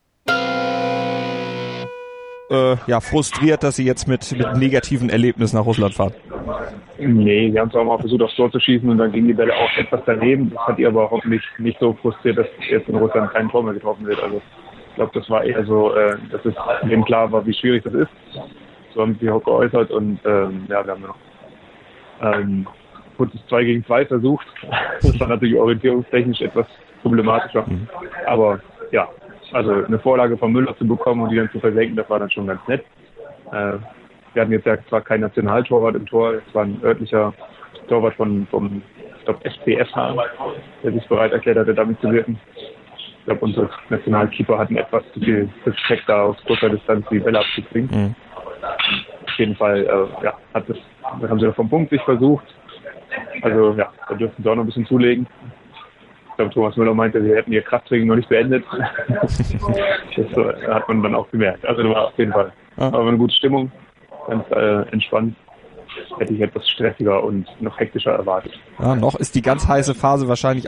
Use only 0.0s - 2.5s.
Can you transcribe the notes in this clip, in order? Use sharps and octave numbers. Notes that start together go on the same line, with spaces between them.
B1 C4 B4 F5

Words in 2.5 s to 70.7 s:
äh, ja, frustriert, dass sie jetzt mit, mit negativen Erlebnissen nach Russland fahren? Nee, sie haben es auch mal versucht, aufs Tor zu schießen und dann gingen die Bälle auch etwas daneben. Das hat ihr aber hoffentlich nicht so frustriert, dass jetzt in Russland kein Tor mehr getroffen wird. Also ich glaube, das war eher so, äh, dass es denen klar war, wie schwierig das ist. So haben sie auch geäußert und ähm, ja, wir haben noch ähm, kurzes 2 gegen 2 versucht. Das war natürlich orientierungstechnisch etwas problematischer. Mhm. Aber ja, also eine Vorlage von Müller zu bekommen und die dann zu versenken, das war dann schon ganz nett. Äh, wir hatten jetzt ja zwar kein Nationaltorwart im Tor, es war ein örtlicher Torwart von, vom ich glaube, SPFH, der sich bereit erklärt hatte, damit zu wirken. Ich glaube, unsere Nationalkeeper hatten etwas zu viel Respekt da aus kurzer Distanz die Bälle abzukriegen. Mhm. Auf jeden Fall, äh, ja, hat das, haben sie vom Punkt sich versucht. Also ja, da dürften sie auch noch ein bisschen zulegen. Ich glaube, Thomas Müller meinte, sie hätten ihr Krafttraining noch nicht beendet. das äh, hat man dann auch gemerkt. Also war auf jeden Fall aber eine gute Stimmung, ganz äh, entspannt hätte ich etwas stressiger und noch hektischer erwartet. Ja, noch ist die ganz heiße Phase wahrscheinlich